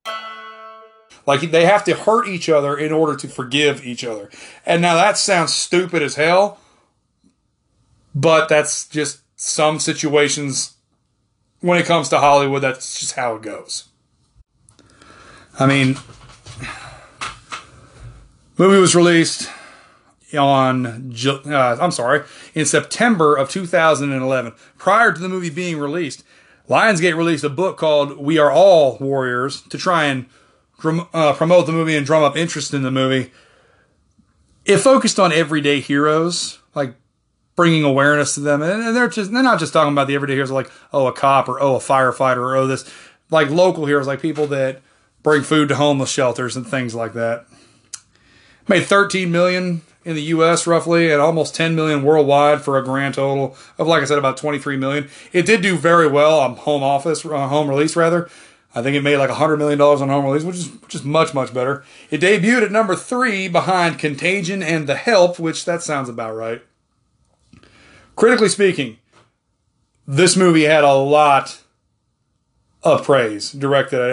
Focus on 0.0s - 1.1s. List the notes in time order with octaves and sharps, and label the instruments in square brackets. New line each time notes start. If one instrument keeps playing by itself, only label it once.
[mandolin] A3 E5 F#6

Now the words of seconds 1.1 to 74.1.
Like they have to hurt each other in order to forgive each other. And now that sounds stupid as hell, but that's just some situations when it comes to Hollywood, that's just how it goes. I mean, movie was released on uh, I'm sorry in September of 2011. Prior to the movie being released, Lionsgate released a book called "We Are All Warriors" to try and uh, promote the movie and drum up interest in the movie. It focused on everyday heroes bringing awareness to them. And they're just they're not just talking about the everyday heroes like oh a cop or oh a firefighter or oh this like local heroes like people that bring food to homeless shelters and things like that. Made 13 million in the US roughly and almost 10 million worldwide for a grand total of like I said about 23 million. It did do very well on home office uh, home release rather. I think it made like $100 million on home release, which is which is much much better. It debuted at number 3 behind Contagion and The Help, which that sounds about right critically speaking, this movie had a lot of praise directed at it.